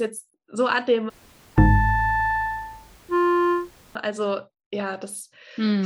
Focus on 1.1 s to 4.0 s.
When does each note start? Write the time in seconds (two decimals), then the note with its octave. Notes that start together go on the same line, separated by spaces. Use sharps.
1.58 G1 G#2 A5
3.11 F4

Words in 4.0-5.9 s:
Also ja, das hm.